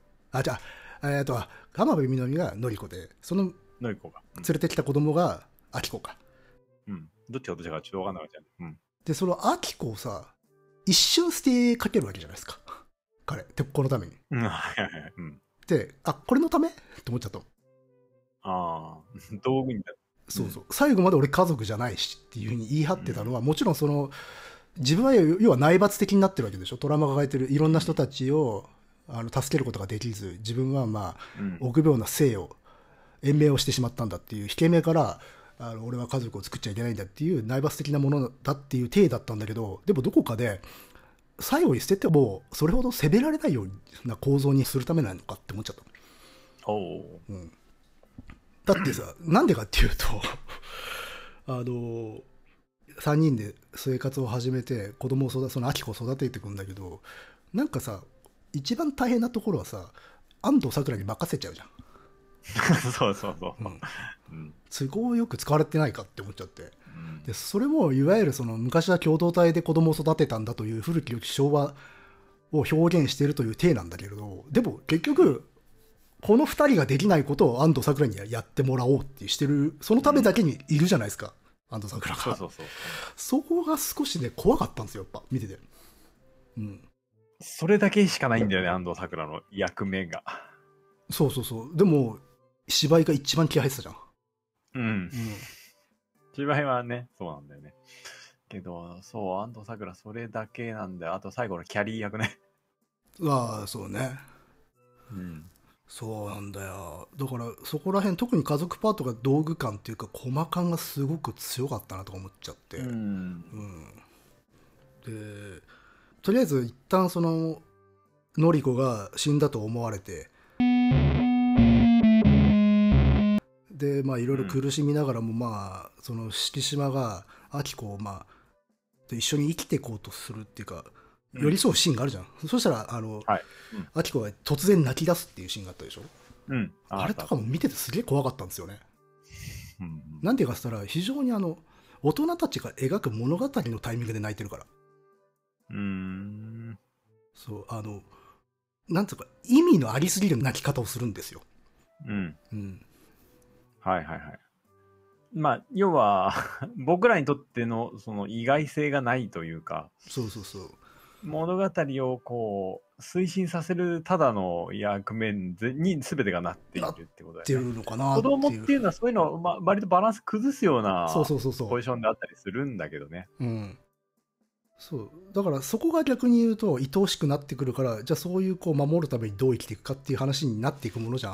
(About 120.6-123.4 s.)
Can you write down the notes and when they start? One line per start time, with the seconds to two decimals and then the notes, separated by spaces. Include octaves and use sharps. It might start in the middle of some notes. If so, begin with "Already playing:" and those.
Already playing: B3
120.91 D2 C#3
121.58 C2 A#2 A#3
121.80 A#3
122.03 A3
122.24 D#2 C#3 G#3
122.91 C#2 C3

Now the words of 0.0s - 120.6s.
あ、じゃあ、えっ、と、浜辺美波がのり子で、そののりこが。連れてきた子供が、あきこか。うん。うん。どっちがどっちかちょっとわかんなかったよね。うん。で、そのあきこをさ、一瞬捨てかけるわけじゃないですか。彼、鉄鋼のために。うん、はいはいはい。うん。で、あ、これのため？って思っちゃったの。ああ、道具になそうそう。最後まで俺家族じゃないしっていうふうに言い張ってたのは、もちろんその、自分は要は内罰的になってるわけでしょ。トラウマ抱えてるいろんな人たちを、あの、助けることができず、自分はまあ、うん。臆病な生を、延命をしてしまったんだっていう、引け目から、あの、俺は家族を作っちゃいけないんだっていう内罰的なものだっていう体だったんだけど、でもどこかで、最後に捨てても、それほど責められないような構造にするためなのかって思っちゃった。おう。だってさ、なんでかっていうと、あの、三人で生活を始めて、子供を育て、その秋子を育てていくんだけど、なんかさ、一番大変なところはさ、安藤桜に任せちゃうじゃん。そうそうそう。うんうん。都合よく使われてないかって思っちゃって。うんで、それも、いわゆるその、昔は共同体で子供を育てたんだという古き良き昭和を表現しているという体なんだけれど、でも結局、この二人ができないことを安藤桜にやってもらおうってしてる、そのためだけにいるじゃないですか。安藤桜が。そうそうそう。そこが少しね、怖かったんですよ、やっぱ、見てて。うん。それだけしかないんだよね、安藤桜の役目が。そうそうそう。でも、芝居が一番気合入ってたじゃん。うんう。ん。芝居はね、そうなんだよね。けど、そう、安藤桜それだけなんだよ。あと最後のキャリー役ね。ああ、そうね。うん。そうなんだよ。だから、そこら辺、特に家族パートが道具感っていうか、コマ感がすごく強かったなとか思っちゃって。うん。で、とりあえず一旦その、のりこが死んだと思われて、